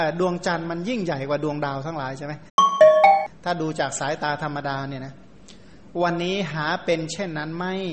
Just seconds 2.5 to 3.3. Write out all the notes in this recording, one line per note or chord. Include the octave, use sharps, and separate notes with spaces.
C#6
D#5
G5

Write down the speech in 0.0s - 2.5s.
ดวงจันทร์มันยิ่งใหญ่กว่าดวงดาวทั้งหลายใช่ไหม